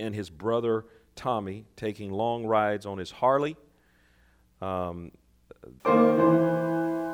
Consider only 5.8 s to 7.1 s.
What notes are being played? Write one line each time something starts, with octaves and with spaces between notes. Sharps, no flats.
D#3 A#3 C5 D6
E3 C5